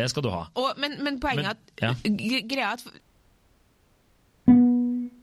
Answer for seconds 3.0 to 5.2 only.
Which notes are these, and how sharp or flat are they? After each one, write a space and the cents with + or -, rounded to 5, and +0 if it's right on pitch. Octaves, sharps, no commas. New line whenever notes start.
B3 -20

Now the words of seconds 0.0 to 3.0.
Det skal du ha. Og, men, men poenget er ja. at, gre- greia at,